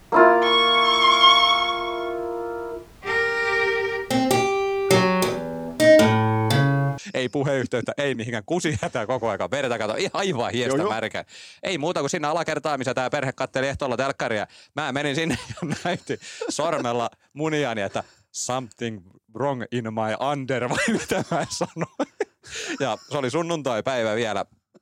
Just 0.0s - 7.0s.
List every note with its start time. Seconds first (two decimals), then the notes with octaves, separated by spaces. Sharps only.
0.12 A#3 E4 F4
0.43 C#6
3.04 G4 A#4
4.10 C4
4.31 G4
4.91 F#3
5.22 E2
5.80 D#4
5.99 A2
6.50 C#3